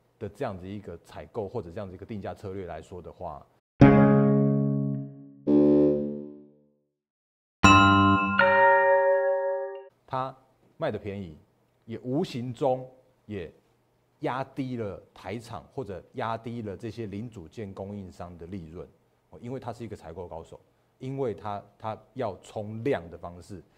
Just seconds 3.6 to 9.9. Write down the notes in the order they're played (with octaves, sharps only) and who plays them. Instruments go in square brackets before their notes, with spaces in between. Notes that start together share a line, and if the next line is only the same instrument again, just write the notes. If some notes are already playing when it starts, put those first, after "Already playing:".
[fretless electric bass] C#3 G#3
[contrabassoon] D2
[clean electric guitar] G2 [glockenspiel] C6 F6 E7
[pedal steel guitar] G4 A#5 F6 [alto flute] C#5